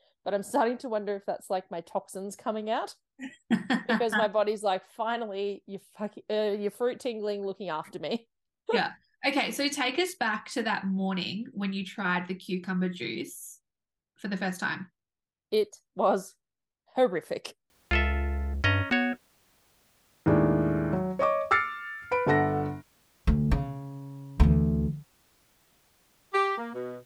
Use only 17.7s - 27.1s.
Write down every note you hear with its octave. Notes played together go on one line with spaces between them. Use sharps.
C#2 F4 A4 E5
G2 C#4 D#5 A#5
B3 F#4 C#5
D#2 A2 G#3 D4
F#3
C#5 D#5 C#6 D6
D6 E6 F6 A6 C7 C#7
B4 B5 D7
G1 D3 A4 F#5 A#6
D2
C#3
D2 E3
G4
A#3
B2